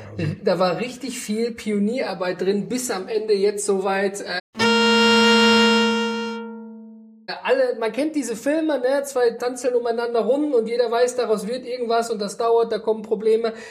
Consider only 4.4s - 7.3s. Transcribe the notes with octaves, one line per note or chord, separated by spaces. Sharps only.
A3 A#4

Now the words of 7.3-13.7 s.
alle, man kennt diese Filme, ne, zwei tanzeln umeinander rum und jeder weiß, daraus wird irgendwas und das dauert, da kommen Probleme,